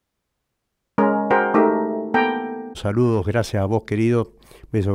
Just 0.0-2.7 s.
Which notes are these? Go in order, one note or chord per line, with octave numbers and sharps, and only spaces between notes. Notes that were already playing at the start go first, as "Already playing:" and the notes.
G#3 C#4 A#4 A#5
F#4 G#4 A#4 C5 F#5 G5
A3 D#4 G4 A#4 E5
A#3 B3 A4 G5 A#5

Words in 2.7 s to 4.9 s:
saludos, gracias a vos querido. Beso